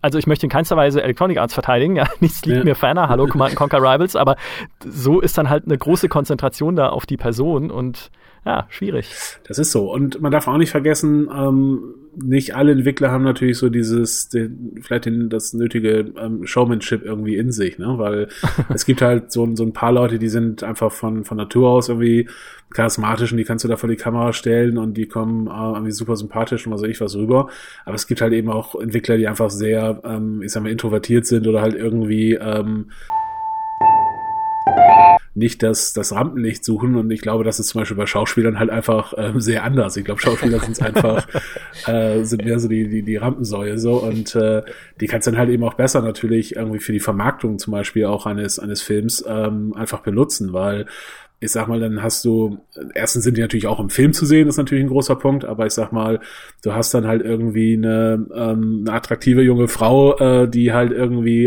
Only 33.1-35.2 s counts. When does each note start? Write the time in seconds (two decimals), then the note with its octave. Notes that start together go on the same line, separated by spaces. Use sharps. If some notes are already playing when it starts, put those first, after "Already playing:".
Already playing: A5
33.81 A5
34.67 G5
34.77 F5
34.88 A5
34.99 A5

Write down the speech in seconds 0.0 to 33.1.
Also ich möchte in keinster Weise Electronic Arts verteidigen, ja, nichts liegt ja. mir ferner, hallo Command Conquer Rivals, aber so ist dann halt eine große Konzentration da auf die Person und ja, schwierig. Das ist so. Und man darf auch nicht vergessen, ähm, nicht alle Entwickler haben natürlich so dieses, den, vielleicht den, das nötige ähm, Showmanship irgendwie in sich, ne? Weil es gibt halt so, so ein paar Leute, die sind einfach von, von Natur aus irgendwie charismatisch und die kannst du da vor die Kamera stellen und die kommen äh, irgendwie super sympathisch und was weiß ich was rüber. Aber es gibt halt eben auch Entwickler, die einfach sehr, ähm, ich sag mal, introvertiert sind oder halt irgendwie ähm,